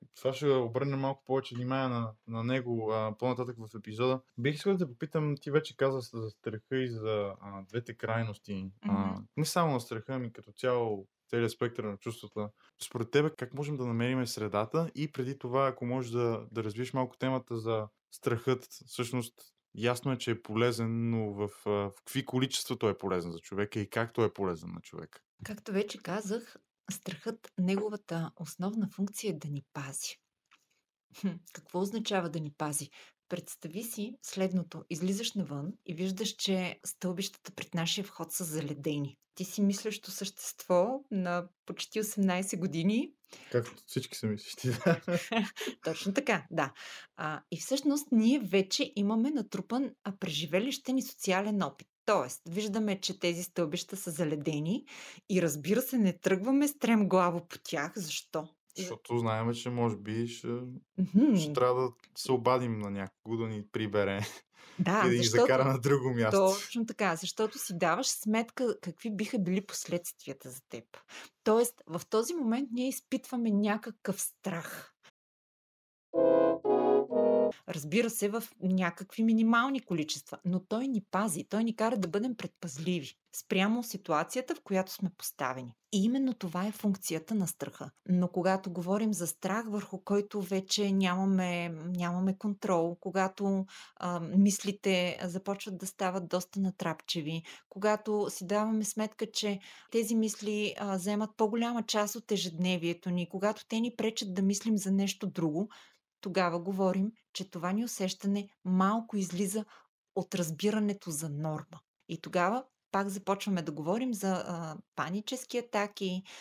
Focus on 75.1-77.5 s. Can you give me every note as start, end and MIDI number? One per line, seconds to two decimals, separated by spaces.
76.14 76.51 41
76.14 76.51 49
76.14 76.51 64
76.14 76.51 71
76.14 76.51 72
76.65 76.98 49
76.65 76.98 59
76.65 76.98 63
76.65 76.98 66
76.65 76.98 68
77.10 77.47 47
77.10 77.47 56
77.10 77.47 57
77.10 77.47 59
77.10 77.47 70
77.10 77.47 75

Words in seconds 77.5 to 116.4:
Разбира се, в някакви минимални количества, но той ни пази, той ни кара да бъдем предпазливи спрямо ситуацията, в която сме поставени. И именно това е функцията на страха. Но когато говорим за страх, върху който вече нямаме, нямаме контрол, когато а, мислите започват да стават доста натрапчеви, когато си даваме сметка, че тези мисли а, вземат по-голяма част от ежедневието ни, когато те ни пречат да мислим за нещо друго, тогава говорим, че това ни усещане малко излиза от разбирането за норма. И тогава пак започваме да говорим за а, панически атаки,